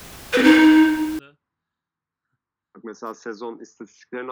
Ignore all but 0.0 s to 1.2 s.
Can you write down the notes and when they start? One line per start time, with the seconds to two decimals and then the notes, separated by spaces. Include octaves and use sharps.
0.33 B4
0.38 C4
0.43 D#4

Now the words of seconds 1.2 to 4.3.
de. Bak mesela sezon istatistiklerini